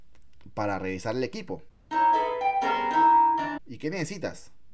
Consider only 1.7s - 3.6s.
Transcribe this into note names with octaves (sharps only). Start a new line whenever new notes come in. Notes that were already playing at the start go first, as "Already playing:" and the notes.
D#4 E4 C#5
G#4 A4 B4 E5
G5
G3 B3 C#4 G#4 A#4 C5
D#4 E4
E3 D4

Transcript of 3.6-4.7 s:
¿Y qué necesitas?